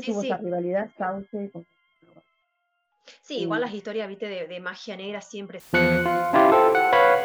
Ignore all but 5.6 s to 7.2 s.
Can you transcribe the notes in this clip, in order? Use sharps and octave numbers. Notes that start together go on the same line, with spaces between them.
E2 F3 F#6 C#7
F4
C#4 E4 F4 G4
A4 C5 G5
F#5
B4 C#5 F5 B5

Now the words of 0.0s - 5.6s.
Sí, tuvo sí. esa rivalidad Sauce con... Sí, igual las historias, viste, de, de magia negra siempre